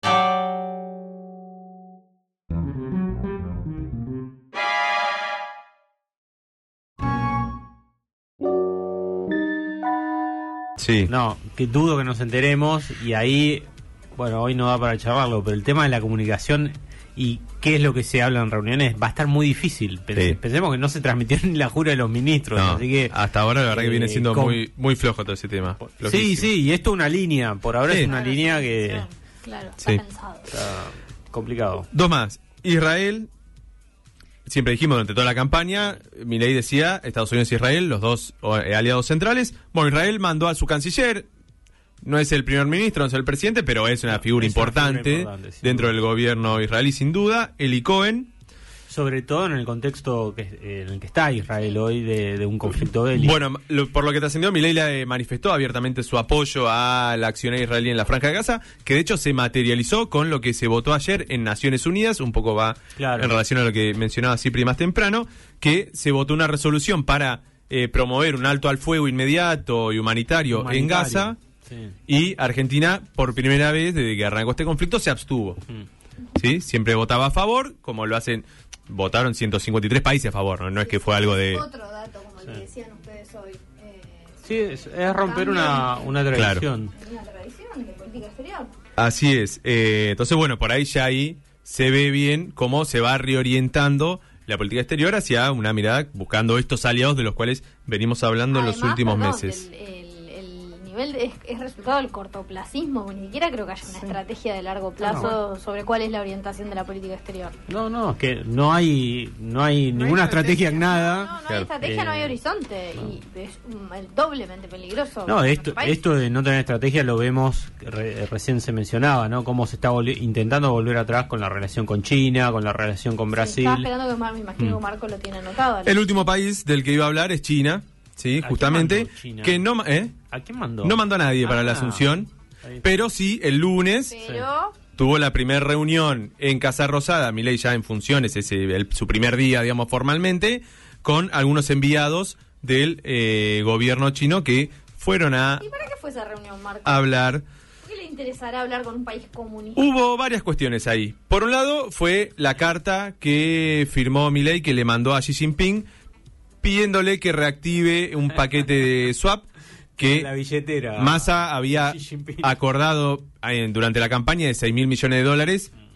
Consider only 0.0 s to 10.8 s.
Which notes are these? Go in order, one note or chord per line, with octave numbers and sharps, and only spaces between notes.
F#3 G4 A4 D5
E2
C#3
C3
F#3
A#1
G3
F2
G#1
D#3
C2
A#2
C3
D5 D#5 F5 G#5 B5
B1 A#2 C#4 C#6
F#2 C#4 F#4 D5
G3 D#4 A6
F#5 B5 A6